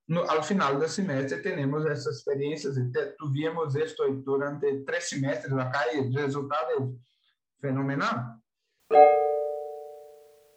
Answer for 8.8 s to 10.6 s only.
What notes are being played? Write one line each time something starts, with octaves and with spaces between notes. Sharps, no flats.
A4 A#4 D5 F#5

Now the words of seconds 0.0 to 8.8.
al final del semestre tenemos esas experiencias y tuvimos esto durante tres semestres acá y el resultado es fenomenal.